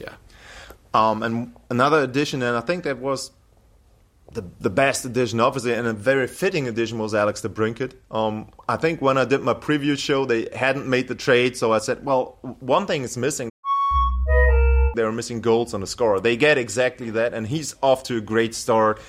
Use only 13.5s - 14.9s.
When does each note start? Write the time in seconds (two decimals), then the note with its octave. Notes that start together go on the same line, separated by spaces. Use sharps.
13.64 C#6
13.91 B1
14.26 C2 B4 D#5
14.47 A#4 A5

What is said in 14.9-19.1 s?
They are missing goals on the score. They get exactly that, and he's off to a great start.